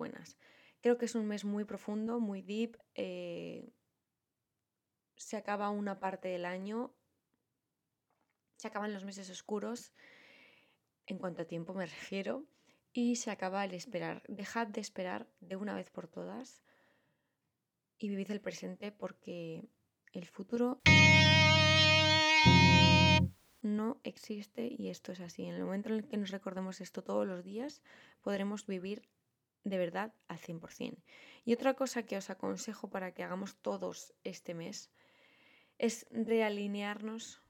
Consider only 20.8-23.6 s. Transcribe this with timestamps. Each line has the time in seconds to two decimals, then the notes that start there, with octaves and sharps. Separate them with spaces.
20.87 G2 C#3 F3 D#4
22.46 F#2 C3 F3